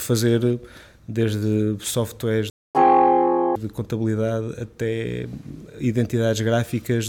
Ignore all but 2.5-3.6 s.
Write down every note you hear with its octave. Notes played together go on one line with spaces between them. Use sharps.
F3 C4 G#4 C#6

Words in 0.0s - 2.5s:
fazer desde softwares